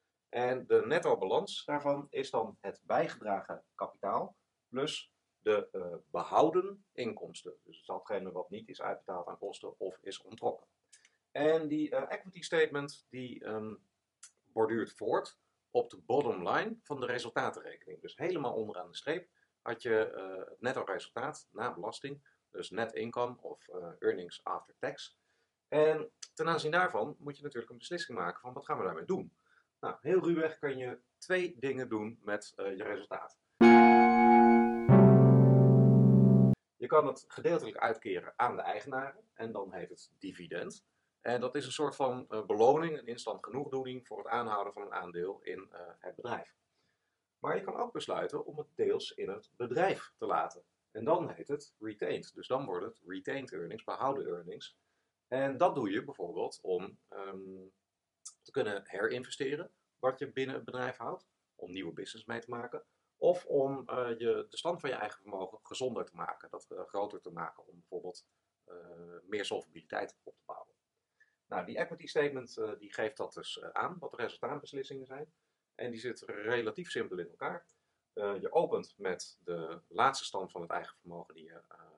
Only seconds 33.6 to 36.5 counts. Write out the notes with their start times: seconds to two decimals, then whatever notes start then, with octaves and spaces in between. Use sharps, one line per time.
33.61 A#3 F4 F#5 G#5 C#7
34.89 C3 F#3 G3 A3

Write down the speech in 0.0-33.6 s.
En de netto balans daarvan is dan het bijgedragen kapitaal plus de behouden inkomsten. Dus datgene wat niet is uitbetaald aan kosten of is ontrokken. En die equity statement die um, borduurt voort op de bottom line van de resultatenrekening. Dus helemaal onderaan de streep had je uh, het netto resultaat na belasting, dus net income of uh, earnings after tax. En ten aanzien daarvan moet je natuurlijk een beslissing maken van wat gaan we daarmee doen. Nou, heel ruwweg kan je twee dingen doen met uh, je resultaat.